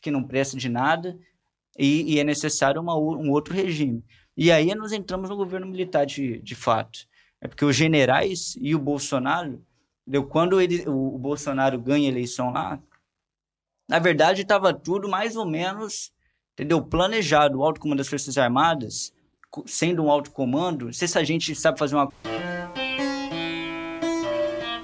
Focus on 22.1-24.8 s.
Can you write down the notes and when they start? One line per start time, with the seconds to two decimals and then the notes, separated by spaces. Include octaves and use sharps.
22.24 A2
22.37 F3
22.75 C4
22.98 C#4
23.31 E3
24.02 E4
24.23 A#2
24.60 A#3